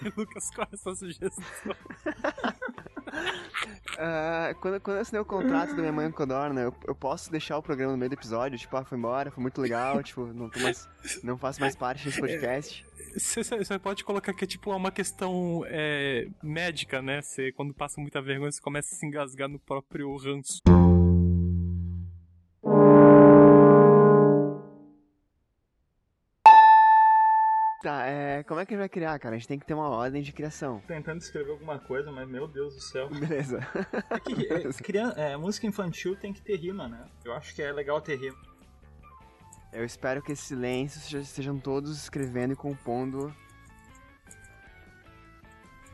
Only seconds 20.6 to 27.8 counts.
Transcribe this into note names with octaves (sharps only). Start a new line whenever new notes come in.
F2
D3 G3 G#3 A#3 D4
A5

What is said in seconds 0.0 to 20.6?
Lucas, qual é a sua sugestão? Ah, quando, quando eu assinei o contrato da minha mãe Codorna, eu, eu posso deixar o programa no meio do episódio, tipo, ah, foi embora, foi muito legal, tipo, não, tô mais, não faço mais parte desse podcast. Você pode colocar que é tipo uma questão é, médica, né? Você, quando passa muita vergonha, você começa a se engasgar no próprio ranço.